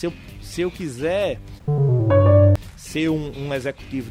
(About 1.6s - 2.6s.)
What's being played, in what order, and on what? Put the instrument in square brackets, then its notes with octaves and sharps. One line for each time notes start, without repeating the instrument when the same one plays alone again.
[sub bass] D3
C#3
B2
A2
[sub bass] G2 [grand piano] C#5
[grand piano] D5